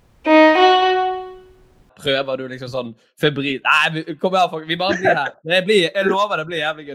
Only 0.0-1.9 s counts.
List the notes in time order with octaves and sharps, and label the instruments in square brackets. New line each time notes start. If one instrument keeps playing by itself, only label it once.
[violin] D#4
F#4